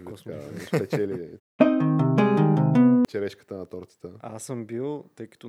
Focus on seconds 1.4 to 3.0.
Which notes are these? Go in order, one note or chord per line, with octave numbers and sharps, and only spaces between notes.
C4 D#4 D#5
D#3
C3
G3 G#3 G#4
D#3
C3
B3